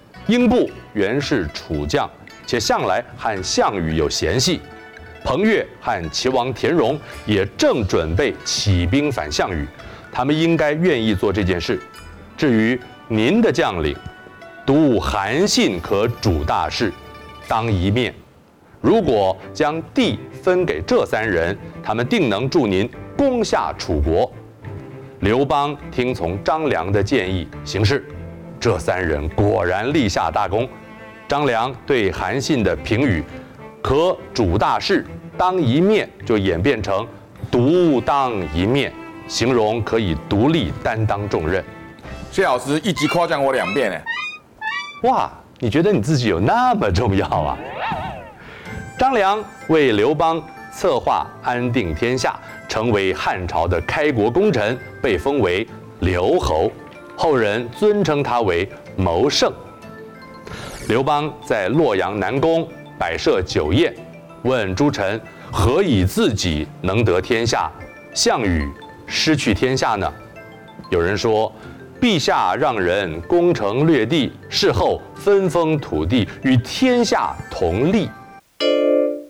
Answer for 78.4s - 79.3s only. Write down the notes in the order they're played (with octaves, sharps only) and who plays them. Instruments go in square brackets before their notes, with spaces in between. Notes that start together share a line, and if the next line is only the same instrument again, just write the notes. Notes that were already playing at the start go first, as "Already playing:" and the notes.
[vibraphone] D4 F4 A4 C5 D5 D#5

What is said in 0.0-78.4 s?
英布原是楚将，且向来和项羽有嫌隙。彭越和齐王田荣也正准备起兵反项羽，他们应该愿意做这件事。至于您的将领，独韩信可主大事，当一面。如果将地分给这三人，他们定能助您攻下楚国。刘邦听从张良的建议行事，这三人果然立下大功。张良对韩信的评语“可主大事，当一面”就演变成“独当一面”，形容可以独立担当重任。谢老师一集夸奖我两遍呢。哇，你觉得你自己有那么重要啊？张良为刘邦策划安定天下，成为汉朝的开国功臣，被封为刘侯，后人尊称他为谋圣。刘邦在洛阳南宫摆设酒宴，问诸臣何以自己能得天下，项羽失去天下呢？有人说，陛下让人攻城略地，事后分封土地，与天下同利；